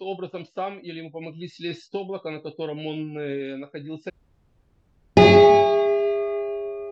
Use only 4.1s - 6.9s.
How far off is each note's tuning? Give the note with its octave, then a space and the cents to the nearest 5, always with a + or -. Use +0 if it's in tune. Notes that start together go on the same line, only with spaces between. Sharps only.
G#4 -40 C#5 +0 E5 +0